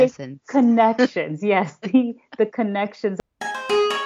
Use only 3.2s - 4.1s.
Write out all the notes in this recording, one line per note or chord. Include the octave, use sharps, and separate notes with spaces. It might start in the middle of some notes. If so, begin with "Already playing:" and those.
G#5
C5
G#4
C#5